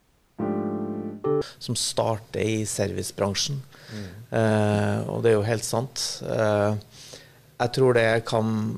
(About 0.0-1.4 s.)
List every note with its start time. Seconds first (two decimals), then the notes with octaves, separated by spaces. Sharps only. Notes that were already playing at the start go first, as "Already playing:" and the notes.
0.39 G#2 F3 A3 D4 G4
1.24 D3 G4 A4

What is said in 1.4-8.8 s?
som starter i servicebransjen. Mm. Uh, og det er jo helt sant. Uh, jeg tror det kan